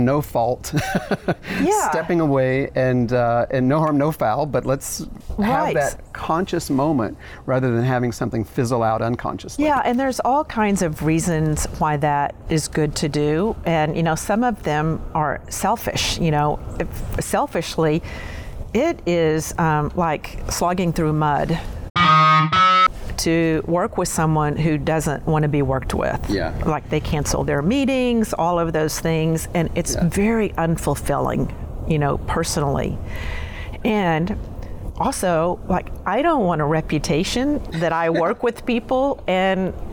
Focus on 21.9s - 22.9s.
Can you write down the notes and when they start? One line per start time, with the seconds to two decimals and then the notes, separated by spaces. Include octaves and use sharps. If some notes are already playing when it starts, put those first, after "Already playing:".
21.96 F3
22.03 D#3
22.53 F#3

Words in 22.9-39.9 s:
to work with someone who doesn't want to be worked with. Yeah. Like they cancel their meetings, all of those things, and it's Yeah. very unfulfilling, you know, personally. And also, like, I don't want a reputation that I work with people and